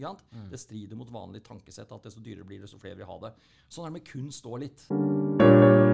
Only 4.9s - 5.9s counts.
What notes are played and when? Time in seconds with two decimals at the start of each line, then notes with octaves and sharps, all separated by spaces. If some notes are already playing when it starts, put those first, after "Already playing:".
Already playing: D3 G3 A#3 C#4
5.39 A#2 G3 D4 C#5
5.62 C#5